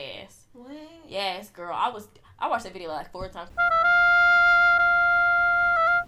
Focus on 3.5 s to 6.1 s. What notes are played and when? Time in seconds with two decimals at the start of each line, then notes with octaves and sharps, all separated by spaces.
3.58 F5
3.70 E5
3.83 F5
4.79 F5
5.77 E5
5.87 F5